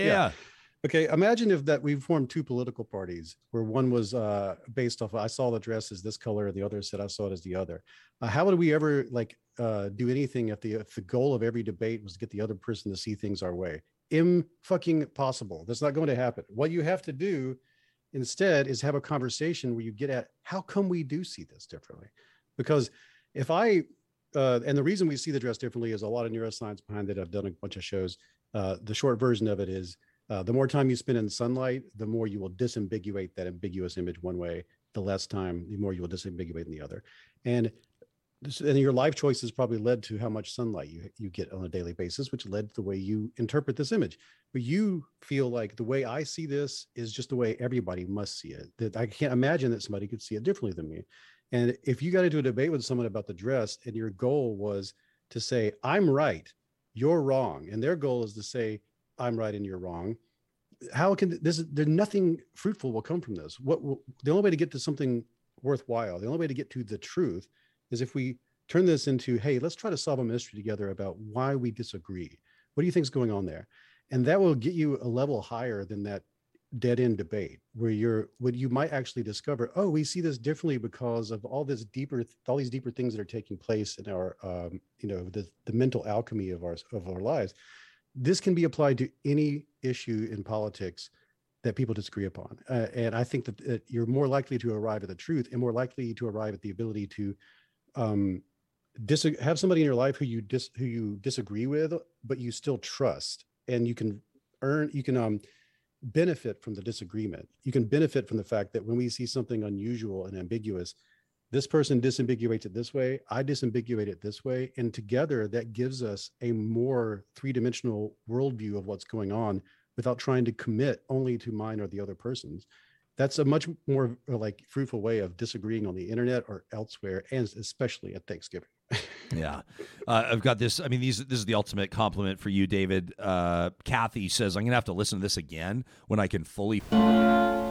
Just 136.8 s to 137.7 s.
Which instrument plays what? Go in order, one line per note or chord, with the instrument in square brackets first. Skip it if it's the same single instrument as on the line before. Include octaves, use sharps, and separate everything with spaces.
[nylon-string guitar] A3 F#5 [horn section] C#4 F4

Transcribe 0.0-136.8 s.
yeah. yeah. Okay. Imagine if that we formed two political parties where one was uh, based off, I saw the dress as this color and the other said, I saw it as the other. Uh, how would we ever like uh, do anything if the, if the goal of every debate was to get the other person to see things our way? Im fucking possible. That's not going to happen. What you have to do instead is have a conversation where you get at how come we do see this differently? Because if i uh, and the reason we see the dress differently is a lot of neuroscience behind it. I've done a bunch of shows. Uh, the short version of it is uh, the more time you spend in sunlight the more you will disambiguate that ambiguous image one way the less time the more you will disambiguate in the other. And and your life choices probably led to how much sunlight you, you get on a daily basis which led to the way you interpret this image but you feel like the way i see this is just the way everybody must see it that i can't imagine that somebody could see it differently than me And if you got into a debate with someone about the dress and your goal was to say, I'm right, you're wrong, and their goal is to say, I'm right and you're wrong, how can this, there's nothing fruitful will come from this. What the only way to get to something worthwhile, the only way to get to the truth is if we turn this into, hey, let's try to solve a mystery together about why we disagree. What do you think is going on there? And that will get you a level higher than that dead end debate where you're what you might actually discover oh we see this differently because of all this deeper all these deeper things that are taking place in our um, you know the, the mental alchemy of our of our lives this can be applied to any issue in politics that people disagree upon uh, and i think that you're more likely to arrive at the truth and more likely to arrive at the ability to um, dis- have somebody in your life who you dis- who you disagree with but you still trust and you can earn you can um benefit from the disagreement. You can benefit from the fact that when we see something unusual and ambiguous, this person disambiguates it this way, I disambiguate it this way. And together that gives us a more three dimensional worldview of what's going on without trying to commit only to mine or the other person's. That's a much more like fruitful way of disagreeing on the internet or elsewhere, and especially at Thanksgiving yeah, uh, I've got this. I mean, these this is the ultimate compliment for you, David. Uh, Kathy says I'm gonna have to listen to this again when I can fully